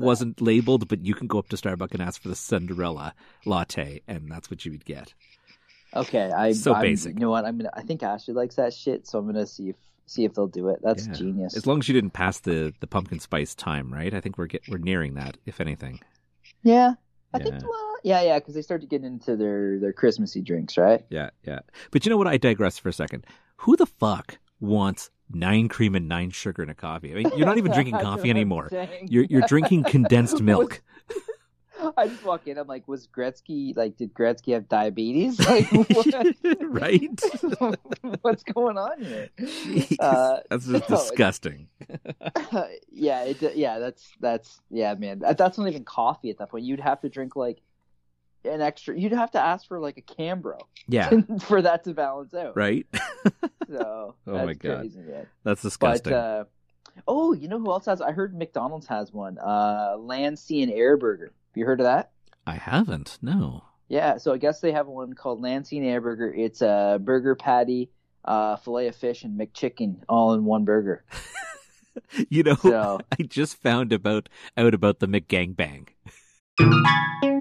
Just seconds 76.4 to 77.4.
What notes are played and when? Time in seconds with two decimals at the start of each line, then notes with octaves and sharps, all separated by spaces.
76.58 A#2 D3 E3 D6 D#7
76.71 D#6 F6
76.85 G#5 B5 C#6 G#6 A6
77.22 C#4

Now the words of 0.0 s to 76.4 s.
wasn't labeled, but you can go up to Starbucks and ask for the Cinderella latte, and that's what you would get. Okay. I So I'm- basic. You know what? I'm gonna. I think Ashley likes that shit, so I'm gonna see if see if they'll do it. That's Yeah. genius. As long as you didn't pass the the pumpkin spice time, right? I think we're get we're nearing that, if anything. yeah, I Yeah. think. Well, yeah, yeah, because they start to get into their their Christmassy drinks, right? Yeah, yeah. But you know what? I digress for a second. Who the fuck wants nine cream and nine sugar in a coffee? I mean, you're not even drinking coffee anymore. You're you're drinking condensed milk. I just walk in. I'm like, was Gretzky like? Did Gretzky have diabetes? Like, what, right? what's going on here? Uh, that's just no, disgusting. yeah, it, yeah, that's that's yeah, man. That- That's not even coffee at that point. You'd have to drink like an extra. You'd have to ask for like a Cambro Yeah, for that to balance out. right? So Oh that's my God. crazy. That's But disgusting. uh, oh, you know who else has? I heard McDonald's has one. Uh, Land, Sea, and Air Burger. Have you heard of that? I haven't. No. Yeah, so I guess they have one called Lansing Air Burger. It's a burger patty, uh, fillet of fish, and McChicken all in one burger. You know, So- I just found about out about the McGangbang.